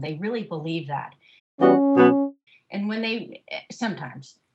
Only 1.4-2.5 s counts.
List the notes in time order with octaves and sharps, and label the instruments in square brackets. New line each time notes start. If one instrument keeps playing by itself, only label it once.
[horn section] E3 G3 B3 F#4 [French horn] C#4
[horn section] B2 F#3 B3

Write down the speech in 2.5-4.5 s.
And when they sometimes,